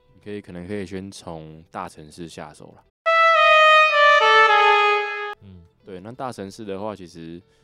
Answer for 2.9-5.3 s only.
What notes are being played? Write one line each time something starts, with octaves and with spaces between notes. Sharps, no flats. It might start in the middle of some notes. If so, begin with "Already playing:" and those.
E5
D#5
D5
A4
G#4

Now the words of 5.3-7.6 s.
嗯对，那大城市的话，其实